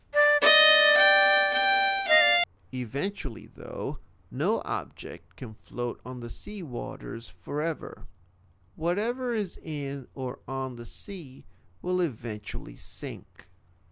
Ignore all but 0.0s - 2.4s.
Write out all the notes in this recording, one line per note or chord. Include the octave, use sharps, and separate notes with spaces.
D5
D5 D#5
G5
G5
D#5 F5
D5